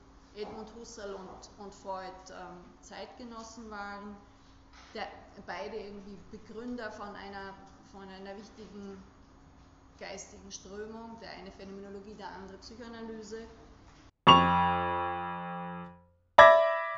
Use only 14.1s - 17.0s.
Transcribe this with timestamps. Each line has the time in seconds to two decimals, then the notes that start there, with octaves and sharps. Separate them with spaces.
14.27 F2 C#6 F7
16.38 D5 E5 B5 D6 G#6 A#6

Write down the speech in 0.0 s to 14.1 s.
Edmund Husserl und, und Freud ähm, Zeitgenossen waren, der, beide irgendwie Begründer von einer, von einer wichtigen geistigen Strömung, der eine Phänomenologie, der andere Psychoanalyse